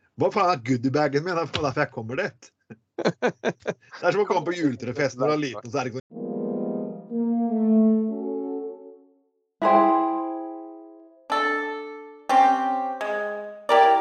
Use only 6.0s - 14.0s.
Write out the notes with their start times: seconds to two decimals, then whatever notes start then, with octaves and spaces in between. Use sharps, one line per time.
6.13 D#3 F3 G3 G#3 A#3 B3
7.11 A#3
7.49 A3
8.09 C#4 F#4 A4
9.62 E4 G#4 C5 G5
11.30 D4 A4
12.29 C4 C#4 G4
13.01 G#3
13.69 E4 G4 A#4 D5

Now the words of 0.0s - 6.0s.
Hva faen er goodiebagen min? Det er derfor jeg kommer dit. Det er som å komme på juletrefest når du er liten, så er det ikke